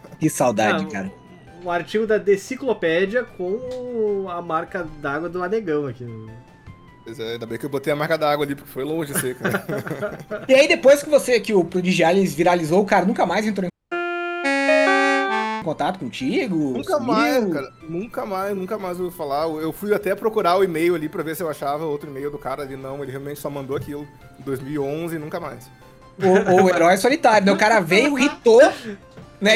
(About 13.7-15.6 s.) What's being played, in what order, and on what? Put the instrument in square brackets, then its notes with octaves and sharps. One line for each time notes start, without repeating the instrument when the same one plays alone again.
[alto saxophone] F4
[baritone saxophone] C#4
[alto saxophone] D#5
G4
[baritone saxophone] A3